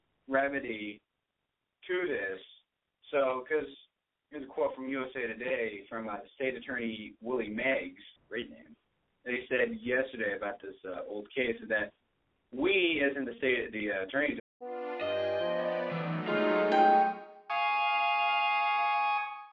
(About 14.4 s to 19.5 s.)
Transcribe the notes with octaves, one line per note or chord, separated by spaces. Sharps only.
B3 D4 F4
G2 D#5 G5 G#5
F3 B3 D5
A2 E3 F#3 A3 D#4
G#3 F4
G5 C#6 D#6 F6
F5 G#5 C#6 D#6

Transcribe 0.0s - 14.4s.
remedy to this. So, because here's a quote from USA Today from uh, State Attorney Willie Meggs, great name. They said yesterday about this uh, old case that we, as in the state, the uh, attorney's